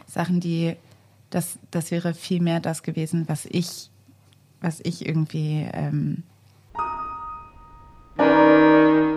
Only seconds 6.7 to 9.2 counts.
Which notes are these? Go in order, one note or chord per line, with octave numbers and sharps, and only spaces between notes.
A#5 D#6
D#3 C#4 A#4 B4 D5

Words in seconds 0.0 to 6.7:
Sachen, die, das, das wäre viel mehr das gewesen, was ich, was ich irgendwie, ähm,